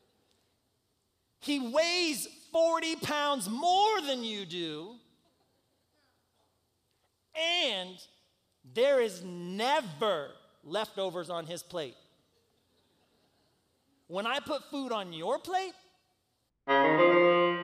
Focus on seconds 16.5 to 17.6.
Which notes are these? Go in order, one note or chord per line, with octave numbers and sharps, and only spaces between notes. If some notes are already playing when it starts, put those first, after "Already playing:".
C#3
D#3
F3
F3